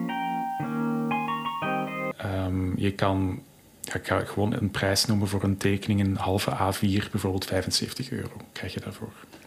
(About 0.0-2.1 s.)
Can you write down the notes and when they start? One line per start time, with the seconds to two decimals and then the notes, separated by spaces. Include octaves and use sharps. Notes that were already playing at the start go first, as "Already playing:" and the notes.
Already playing: F3 A#3 C#4
0.09 G5 A#5
0.60 D#3 A#3 C#4
1.11 G#5 C6
1.28 A#5 C#6
1.45 A#5 C#6
1.62 D#3 G3 C4 D#5 G5
1.87 C5 D#5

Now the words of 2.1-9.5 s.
Ehm, je kan, ja, ik ga gewoon een prijs noemen voor een tekening, een halve A4, bijvoorbeeld 75 euro krijg je daarvoor.